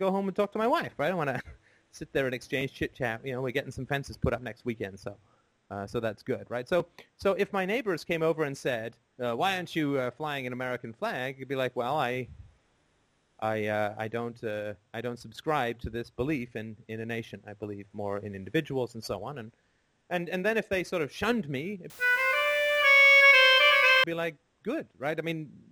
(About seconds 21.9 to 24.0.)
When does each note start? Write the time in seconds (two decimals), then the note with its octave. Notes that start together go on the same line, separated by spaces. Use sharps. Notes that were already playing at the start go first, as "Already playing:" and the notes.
22.01 B4
22.17 C5
22.33 D5
22.84 C#5
23.22 C#5
23.33 C5
23.60 D5
23.71 C#5
23.83 C5